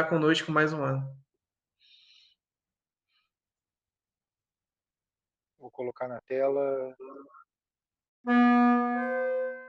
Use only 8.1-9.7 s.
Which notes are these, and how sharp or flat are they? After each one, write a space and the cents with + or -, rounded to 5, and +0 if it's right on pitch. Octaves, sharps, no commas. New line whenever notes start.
B3 -30
C5 -25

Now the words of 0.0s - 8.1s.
conosco mais um ano. Vou colocar na tela